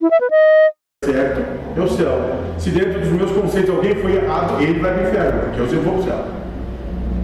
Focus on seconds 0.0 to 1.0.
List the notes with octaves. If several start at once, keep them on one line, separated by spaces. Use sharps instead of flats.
E4
E5
B4
D#5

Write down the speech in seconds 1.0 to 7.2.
certo, é o céu. Se dentro dos meus conceitos alguém foi errado, ele vai para o inferno, porque eu vou para o céu.